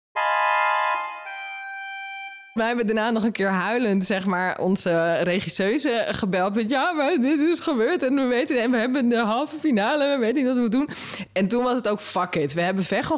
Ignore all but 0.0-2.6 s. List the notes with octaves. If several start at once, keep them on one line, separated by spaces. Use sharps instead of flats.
D#5 F5 G#5 A5 B5 C6
G5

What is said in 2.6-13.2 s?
mij hebben we daarna nog een keer huilend, zeg maar, onze regisseuse gebeld. Met, ja, maar dit is gebeurd en we weten, en we hebben de halve finale, we weten niet wat we doen. En toen was het ook, fuck it. We hebben Veghel